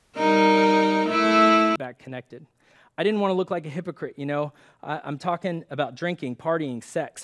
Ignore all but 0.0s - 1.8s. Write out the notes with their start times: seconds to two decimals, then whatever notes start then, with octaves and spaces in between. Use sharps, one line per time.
0.17 G3 D#4 A#4
1.06 A3 E4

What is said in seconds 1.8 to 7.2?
back connected. I didn't want to look like a hypocrite, you know. I, I'm talking about drinking, partying, sex.